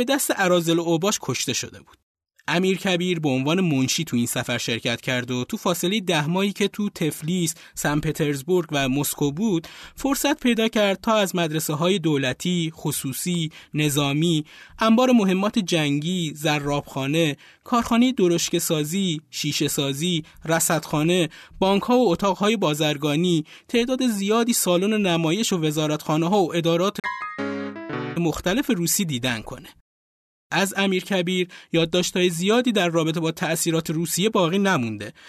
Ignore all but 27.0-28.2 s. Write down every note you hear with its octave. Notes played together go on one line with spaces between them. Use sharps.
B5 C6 G#6 A#6 C7
D#6 C7
G#2 G#3 C#4
E4
B2 D3